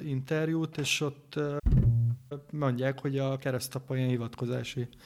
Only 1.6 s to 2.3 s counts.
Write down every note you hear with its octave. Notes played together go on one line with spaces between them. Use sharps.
B3
C#3
F3
A#2